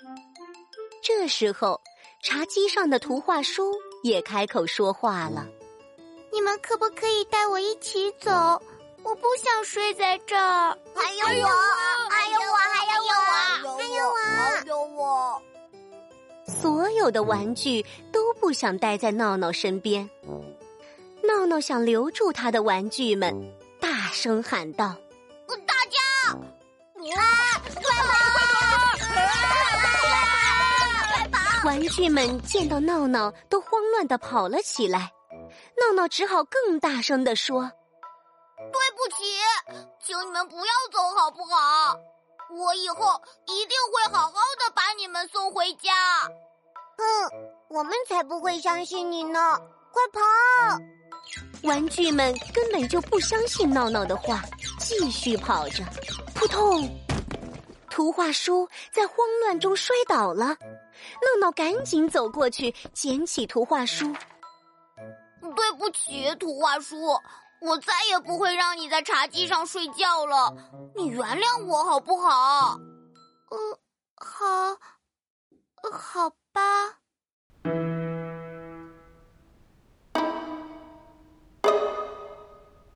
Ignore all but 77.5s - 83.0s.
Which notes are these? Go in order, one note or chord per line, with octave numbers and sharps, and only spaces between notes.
E3 E4
D#4 E4
G#4 D5 D#5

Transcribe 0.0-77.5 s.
这时候，茶几上的图画书也开口说话了：“你们可不可以带我一起走？我不想睡在这儿。”还有我，还有我，还有我，还有我，还有我。所有的玩具都不想待在闹闹身边。闹闹想留住他的玩具们，大声喊道：“大家，来，快跑！”玩具们见到闹闹，都慌乱的跑了起来。闹闹只好更大声的说：“对不起，请你们不要走好不好？我以后一定会好好的把你们送回家。”哼，我们才不会相信你呢！快跑！玩具们根本就不相信闹闹的话，继续跑着。扑通！图画书在慌乱中摔倒了。闹闹赶紧走过去，捡起图画书。对不起，图画书，我再也不会让你在茶几上睡觉了。你原谅我好不好？呃，好，好吧。